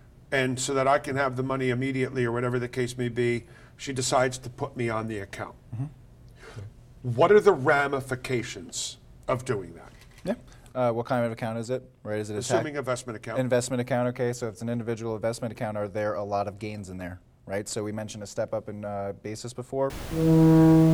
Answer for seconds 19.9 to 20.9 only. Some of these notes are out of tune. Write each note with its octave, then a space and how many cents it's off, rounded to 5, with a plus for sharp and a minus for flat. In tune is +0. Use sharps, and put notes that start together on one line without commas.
E3 -45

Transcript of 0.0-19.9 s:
and so that I can have the money immediately or whatever the case may be, she decides to put me on the account. What are the ramifications of doing that? Yeah. Uh, what kind of account is it? Right? Is it a Assuming investment account. investment account? Okay, so if it's an individual investment account, are there a lot of gains in there? Right. So we mentioned a step up in uh, basis before.